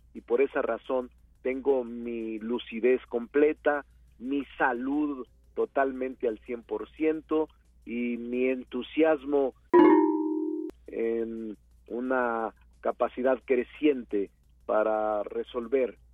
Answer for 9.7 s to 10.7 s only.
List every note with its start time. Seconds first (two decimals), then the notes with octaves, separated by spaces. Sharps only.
9.74 F4
9.79 D#4
9.84 G4
9.90 E4